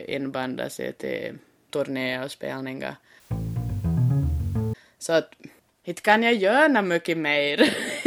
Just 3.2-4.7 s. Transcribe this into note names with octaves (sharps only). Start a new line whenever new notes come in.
A1
A#1
G1
E2
B2
C#3
D#2
F#1
A2